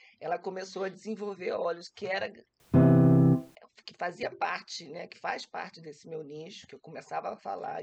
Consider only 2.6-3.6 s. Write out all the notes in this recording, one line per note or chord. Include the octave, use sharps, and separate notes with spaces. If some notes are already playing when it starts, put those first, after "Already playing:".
C3 E3 B3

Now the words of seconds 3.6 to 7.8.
que fazia parte, né, que faz parte desse meu nicho, que eu começava a falar,